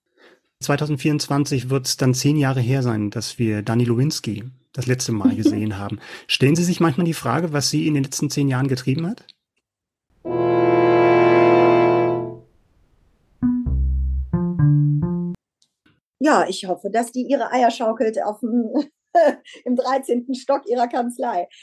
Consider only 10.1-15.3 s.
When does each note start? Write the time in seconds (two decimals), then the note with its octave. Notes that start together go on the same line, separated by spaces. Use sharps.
10.27 E2 B2 A3 E4 F4
13.43 B3
13.66 C2
14.33 F3
14.59 D3
15.02 F3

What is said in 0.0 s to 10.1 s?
2024 wird es dann zehn Jahre her sein, dass wir Dani Lewinsky das letzte Mal gesehen haben. Stellen Sie sich manchmal die Frage, was sie in den letzten zehn Jahren getrieben hat?